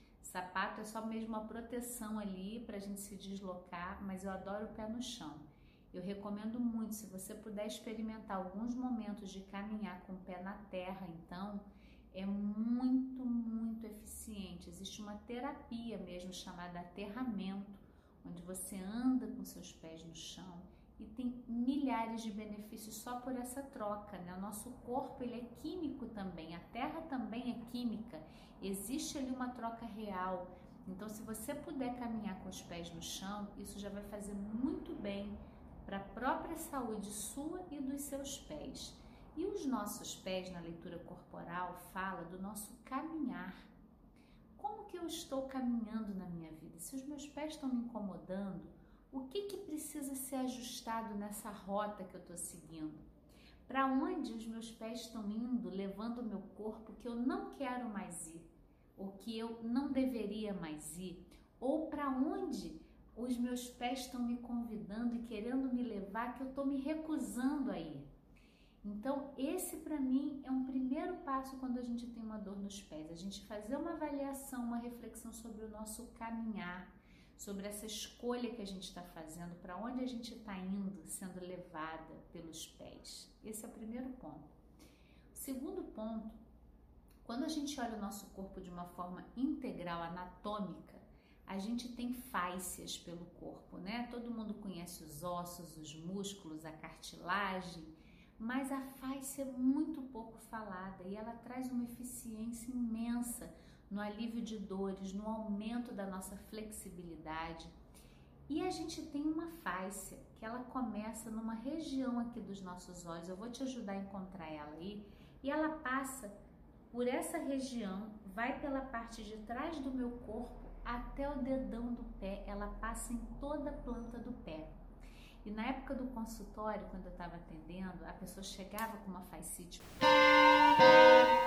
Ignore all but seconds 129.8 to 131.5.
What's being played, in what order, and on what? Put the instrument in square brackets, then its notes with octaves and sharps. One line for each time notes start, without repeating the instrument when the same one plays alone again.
[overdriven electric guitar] D4 [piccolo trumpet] C5 [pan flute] A#5
[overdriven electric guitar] B3 [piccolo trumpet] D#4 [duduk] C5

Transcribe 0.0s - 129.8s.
Sapato é só mesmo uma proteção ali para a gente se deslocar, mas eu adoro o pé no chão. Eu recomendo muito, se você puder experimentar alguns momentos de caminhar com o pé na terra, então é muito, muito eficiente. Existe uma terapia mesmo chamada aterramento, onde você anda com seus pés no chão e tem milhares de benefícios só por essa troca, né? O nosso corpo ele é químico também, a terra também é química. Existe ali uma troca real. Então, se você puder caminhar com os pés no chão, isso já vai fazer muito bem para a própria saúde sua e dos seus pés. E os nossos pés na leitura corporal fala do nosso caminhar. Como que eu estou caminhando na minha vida? Se os meus pés estão me incomodando, o que, que precisa ser ajustado nessa rota que eu estou seguindo? Para onde os meus pés estão indo, levando o meu corpo que eu não quero mais ir, ou que eu não deveria mais ir, ou para onde os meus pés estão me convidando e querendo me levar que eu estou me recusando a ir. Então, esse para mim é um primeiro passo quando a gente tem uma dor nos pés, a gente fazer uma avaliação, uma reflexão sobre o nosso caminhar, sobre essa escolha que a gente está fazendo, para onde a gente está indo, sendo levada pelos pés. Esse é o primeiro ponto. O segundo ponto, quando a gente olha o nosso corpo de uma forma integral, anatômica, a gente tem fáscias pelo corpo, né? Todo mundo conhece os ossos, os músculos, a cartilagem, mas a face é muito pouco falada e ela traz uma eficiência imensa no alívio de dores, no aumento da nossa flexibilidade. E a gente tem uma face que ela começa numa região aqui dos nossos olhos. Eu vou te ajudar a encontrar ela aí. E ela passa por essa região, vai pela parte de trás do meu corpo até o dedão do pé. Ela passa em toda a planta do pé. E na época do consultório, quando eu estava atendendo, a pessoa chegava com uma fascite